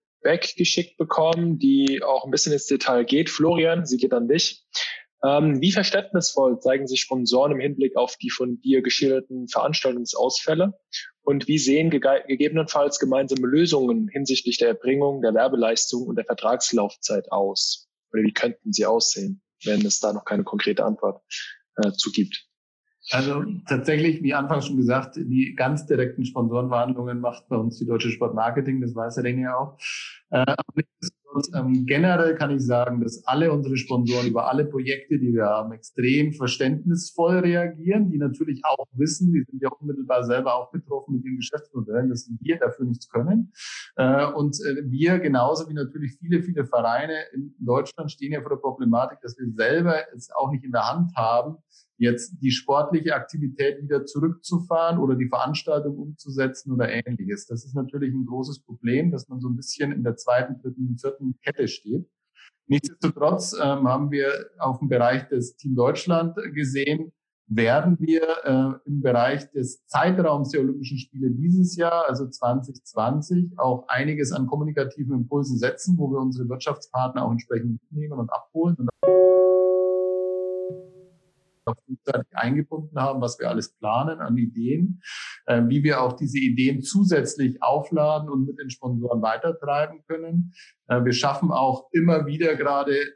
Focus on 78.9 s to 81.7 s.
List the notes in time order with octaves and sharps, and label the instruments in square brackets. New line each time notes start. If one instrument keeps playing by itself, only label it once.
[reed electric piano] F#4 C#5